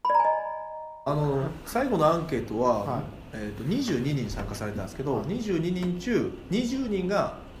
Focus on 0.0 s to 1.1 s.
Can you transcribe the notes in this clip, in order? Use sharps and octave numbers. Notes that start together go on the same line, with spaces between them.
B5
D5
A#5
G#5
D#5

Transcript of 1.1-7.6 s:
あの最後のアンケートは、はい。えー、と22人参加されたんですけど、はい。22人中20人が